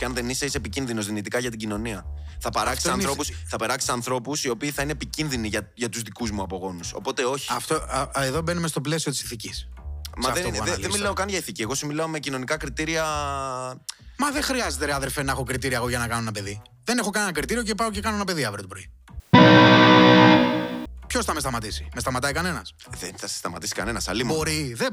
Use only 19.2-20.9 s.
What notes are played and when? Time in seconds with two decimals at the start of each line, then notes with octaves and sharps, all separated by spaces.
19.35 B3 D#4